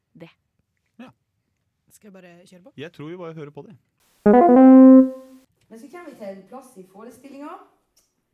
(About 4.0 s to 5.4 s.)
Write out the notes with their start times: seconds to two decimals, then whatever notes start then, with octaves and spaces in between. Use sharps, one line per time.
4.26 G#3
4.33 B3
4.41 F4
4.49 B3
4.56 C4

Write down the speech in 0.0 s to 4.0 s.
det. Ja. Skal jeg bare kjøre på? Jeg tror vi bare hører på det.